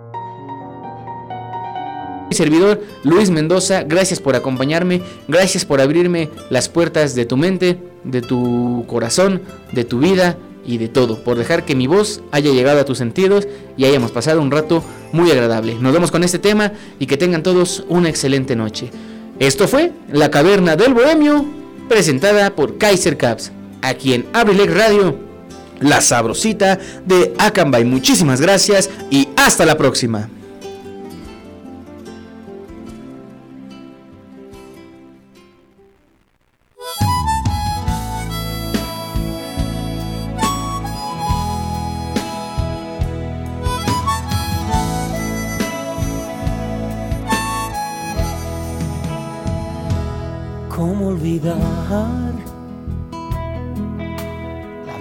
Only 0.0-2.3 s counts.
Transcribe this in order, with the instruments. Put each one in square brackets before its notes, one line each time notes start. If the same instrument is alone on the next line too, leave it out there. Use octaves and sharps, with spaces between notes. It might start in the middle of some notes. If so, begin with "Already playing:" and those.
Already playing: [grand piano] A#2
F#3 A#5
C#3
A#5
E2
A#2 G5
F#3 A#5
A#2 F#5
F#3 A#5
G5
D3 F#5
G5
F#2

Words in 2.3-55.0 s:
y servidor Luis Mendoza. Gracias por acompañarme, gracias por abrirme las puertas de tu mente, de tu corazón, de tu vida y de todo, por dejar que mi voz haya llegado a tus sentidos y hayamos pasado un rato muy agradable. Nos vemos con este tema y que tengan todos una excelente noche. Esto fue La Caverna del Bohemio, presentada por Kaiser Caps, aquí en Abrilex Radio, la sabrosita de Acambay. Muchísimas gracias y hasta la próxima. ¿Cómo olvidar la